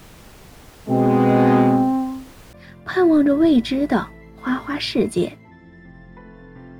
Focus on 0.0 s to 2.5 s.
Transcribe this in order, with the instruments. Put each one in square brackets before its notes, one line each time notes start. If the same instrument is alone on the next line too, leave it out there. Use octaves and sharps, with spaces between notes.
[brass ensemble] B2 G#3 [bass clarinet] C4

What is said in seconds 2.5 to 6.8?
盼望着未知的花花世界。